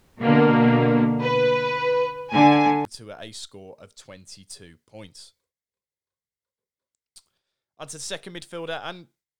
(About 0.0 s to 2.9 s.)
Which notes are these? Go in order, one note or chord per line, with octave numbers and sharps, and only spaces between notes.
B2 D3 A#3
B4
D3 G#5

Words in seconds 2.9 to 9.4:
to a score of 22 points. Onto the second midfielder, and